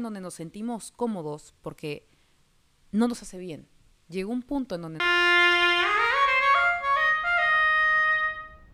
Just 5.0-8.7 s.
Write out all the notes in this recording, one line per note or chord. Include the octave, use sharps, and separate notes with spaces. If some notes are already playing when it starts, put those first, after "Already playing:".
Already playing: F4
G#4
A#4
C#5
C5
C#5
F5
C#5
D#5
F5
D#5